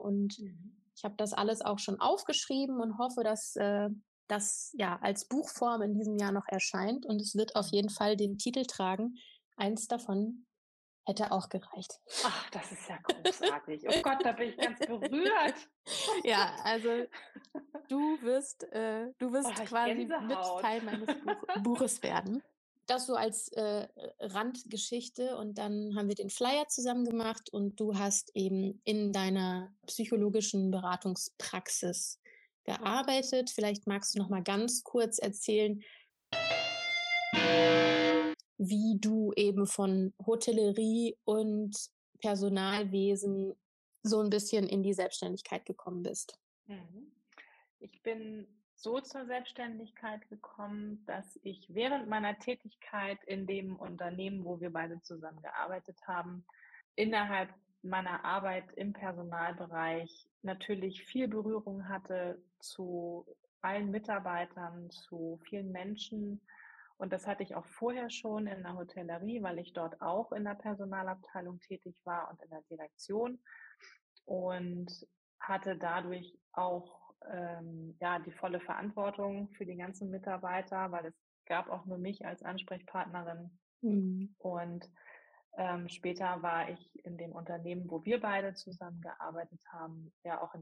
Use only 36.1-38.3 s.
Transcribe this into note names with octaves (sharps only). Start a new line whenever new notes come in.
E5
F5
D#4 B4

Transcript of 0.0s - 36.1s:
Und mhm. ich habe das alles auch schon aufgeschrieben und hoffe, dass äh, das ja als Buchform in diesem Jahr noch erscheint. Und es wird auf jeden Fall den Titel tragen. Eins davon hätte auch gereicht. Ach, das ist ja großartig. Oh Gott, da bin ich ganz berührt. ja, also du wirst, äh, du wirst oh, quasi mit Teil meines Buch Buches werden. Das so als äh, Randgeschichte und dann haben wir den Flyer zusammen gemacht und du hast eben in deiner psychologischen Beratungspraxis gearbeitet. Vielleicht magst du noch mal ganz kurz erzählen,